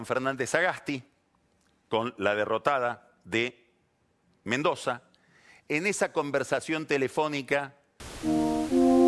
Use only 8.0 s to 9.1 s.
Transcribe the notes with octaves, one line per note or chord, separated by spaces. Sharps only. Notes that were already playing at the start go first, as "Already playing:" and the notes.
D#2 D#3 A#3 D#4
C4 F4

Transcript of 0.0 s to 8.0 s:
Fernández Agasti, con la derrotada de Mendoza. En esa conversación telefónica